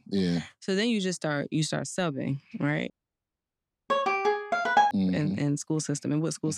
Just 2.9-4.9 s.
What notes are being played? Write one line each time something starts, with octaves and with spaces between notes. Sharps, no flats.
C#5
G4
G#4
F5
B4
G#5